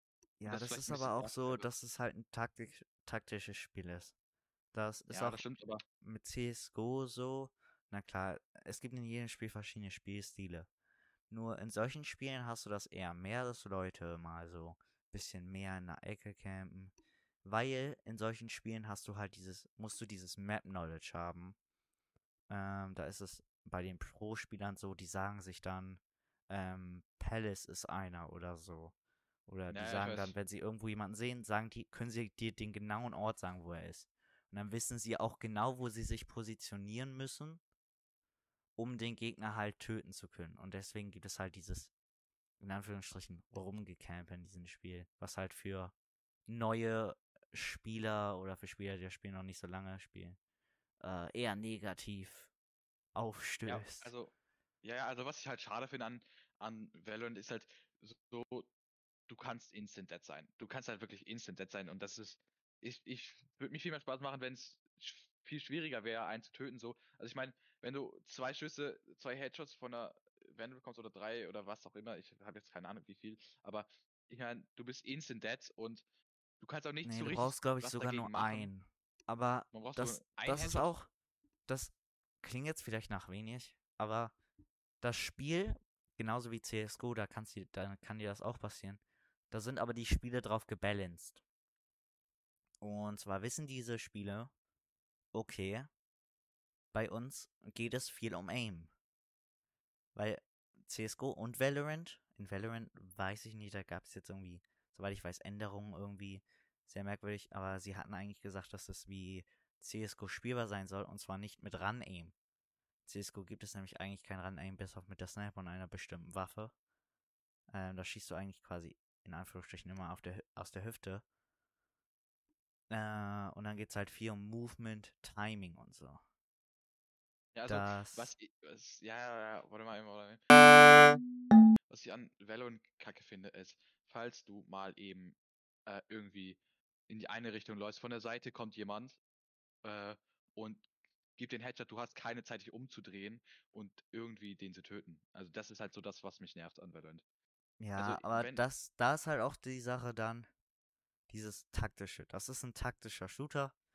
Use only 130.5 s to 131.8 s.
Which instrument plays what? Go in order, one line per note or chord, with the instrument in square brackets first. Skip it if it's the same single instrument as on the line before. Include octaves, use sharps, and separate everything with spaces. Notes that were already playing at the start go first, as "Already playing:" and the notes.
Already playing: [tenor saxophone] D3 [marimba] B3
[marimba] A3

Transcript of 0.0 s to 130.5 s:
Ja, das das ist aber auch so, nachteile. dass es halt ein taktisch, taktisches Spiel ist. Das ist Ja, auch das stimmt, aber mit CSGO so. Na klar, es gibt in jedem Spiel verschiedene Spielstile. Nur in solchen Spielen hast du das eher mehr, dass Leute mal so ein bisschen mehr in der Ecke campen. Weil in solchen Spielen hast du halt dieses, musst du dieses Map-Knowledge haben. Ähm, da ist es bei den Pro-Spielern so, die sagen sich dann, ähm, Palace ist einer oder so. Oder die Ja, ja, ich sagen dann, wenn sie irgendwo jemanden sehen, sagen die, können sie dir den genauen Ort sagen, wo er ist. Und dann wissen sie auch genau, wo sie sich positionieren müssen, um den Gegner halt töten zu können. Und deswegen gibt es halt dieses, in Anführungsstrichen, Rumgecamp in diesem Spiel, was halt für neue Spieler oder für Spieler, die das Spiel noch nicht so lange spielen, äh, eher negativ Ja, aufstößt. also, ja, ja, also was ich halt schade finde an, an Valorant ist halt so, du kannst instant dead sein. Du kannst halt wirklich instant dead sein und das ist, ich, ich würde mich viel mehr Spaß machen, wenn es viel schwieriger wäre, einen zu töten, so. Also ich meine, wenn du zwei Schüsse, zwei Headshots von der Vandal bekommst oder drei oder was auch immer, ich habe jetzt keine Ahnung wie viel, aber ich meine, du bist instant dead und du kannst auch nicht nee, so du richtig brauchst, glaube ich, sogar nur machen. einen. Aber das, das ist auch, das klingt jetzt vielleicht nach wenig, aber das Spiel, genauso wie CSGO, da, kannst du, da kann dir das auch passieren, da sind aber die Spiele drauf gebalanced. Und zwar wissen diese Spiele, okay, bei uns geht es viel um Aim. Weil CSGO und Valorant, in Valorant weiß ich nicht, da gab es jetzt irgendwie, soweit ich weiß, Änderungen irgendwie, sehr merkwürdig, aber sie hatten eigentlich gesagt, dass das wie CSGO spielbar sein soll und zwar nicht mit Run-Aim. CSGO gibt es nämlich eigentlich kein Run-Aim, bis auf mit der Sniper und einer bestimmten Waffe. Ähm, da schießt du eigentlich quasi in Anführungsstrichen immer auf der, aus der Hüfte. Äh, und dann geht's halt viel um Movement, Timing und so. Ja, also, das, Was, ich, was, ja, ja, ja, warte mal, warte mal.